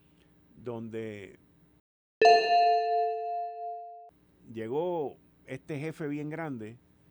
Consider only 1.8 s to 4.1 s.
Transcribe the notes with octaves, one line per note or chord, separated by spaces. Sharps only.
A4 F5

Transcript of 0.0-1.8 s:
donde